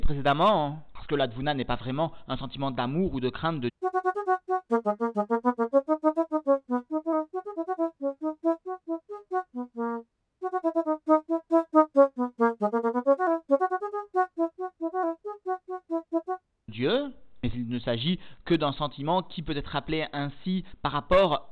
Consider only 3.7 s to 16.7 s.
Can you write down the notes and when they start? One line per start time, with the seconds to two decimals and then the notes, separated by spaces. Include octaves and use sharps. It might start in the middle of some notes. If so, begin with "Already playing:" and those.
3.82 F#4
3.93 F#4
4.04 F#4
4.15 G#4
4.26 F#4
4.48 F#4
4.70 A#3
4.85 G#3
4.99 A#3
5.15 G#3
5.29 A#3
5.43 B3
5.57 A#3
5.72 C#4
5.87 D#4
6.02 D#4
6.16 E4
6.30 D#4
6.45 C#4
6.68 B3
6.90 D#4
7.05 E4
7.12 D#4
7.33 F#4
7.45 G#4
7.56 E4
7.67 F#4
7.77 E4
8.00 C#4
8.21 D#4
8.43 E4
8.65 F#4
8.87 E4
9.09 G#4
9.31 F#4
9.53 B3
9.75 A#3
10.41 F#4
10.52 F#4
10.63 E4
10.74 E4
10.85 D#4
11.07 D#4
11.28 E4
11.50 E4
11.73 D#4
11.95 C#4
12.16 B3
12.38 A#3
12.60 G#3
12.72 A#3
12.82 A#3
12.93 B3
13.05 C#4
13.18 F#4
13.26 E4
13.49 C#4
13.60 F#4
13.70 F#4
13.81 G#4
13.92 G#4
14.14 F#4
14.37 E4
14.58 F#4
14.80 E4
14.92 F#4
15.03 E4
15.24 G#4
15.45 F#4
15.68 F#4
15.89 E4
16.12 E4
16.27 F#4